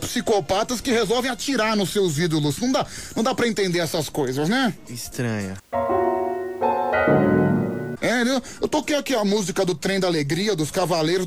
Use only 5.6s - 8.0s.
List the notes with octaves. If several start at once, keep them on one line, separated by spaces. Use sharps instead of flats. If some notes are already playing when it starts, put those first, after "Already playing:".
C#5 E5 F5 A#5 C6
F4 F#4
A4 C5 C#5 F#5 G#5 A5
C#5 D#5 F#5 F6 F#6 B6
B1 G#2 D3 F#3
A#2